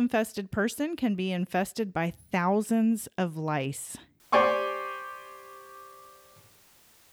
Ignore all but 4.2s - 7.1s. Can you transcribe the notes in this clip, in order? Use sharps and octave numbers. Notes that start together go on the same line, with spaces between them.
G4 C5 D5 G#5 C#6 D6